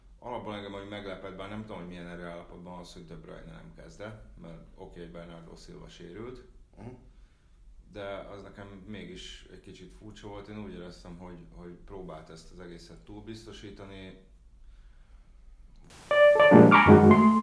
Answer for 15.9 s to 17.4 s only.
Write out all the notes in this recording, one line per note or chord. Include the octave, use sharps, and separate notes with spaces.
D5
A4 D5
A#2 F3 G3 G#3 A#3 D4
G#5 A#5 B5 C#6 D6 F6
F#2 D#3 G#3 F#4
A3 C6